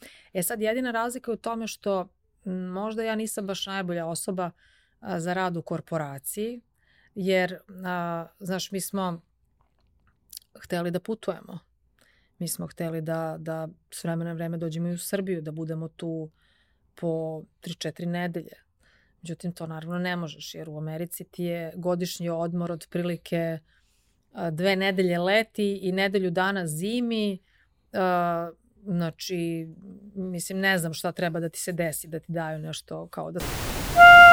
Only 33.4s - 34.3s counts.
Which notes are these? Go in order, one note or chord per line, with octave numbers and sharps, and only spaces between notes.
F5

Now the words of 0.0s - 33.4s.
E sad jedina razlika je u tome što možda ja nisam baš najbolja osoba za rad u korporaciji, jer, a, znaš, mi smo hteli da putujemo. Mi smo hteli da, da s vremena vreme dođemo i u Srbiju, da budemo tu po 3-4 nedelje. Međutim, to naravno ne možeš, jer u Americi ti je godišnji odmor od prilike dve nedelje leti i nedelju dana zimi, znači, mislim, ne znam šta treba da ti se desi, da ti daju nešto kao da